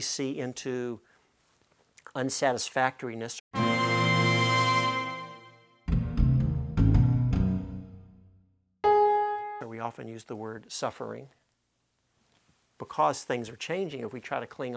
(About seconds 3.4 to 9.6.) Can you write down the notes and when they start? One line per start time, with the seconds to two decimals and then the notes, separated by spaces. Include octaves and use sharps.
3.56 A#2 E3 C4 C6
5.88 E2 A#2
6.17 D2 C3
6.40 D#2
6.77 G#1 C#4
6.94 B2
7.33 F#2 B3
8.84 G#4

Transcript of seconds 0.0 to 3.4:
see into unsatisfactoriness,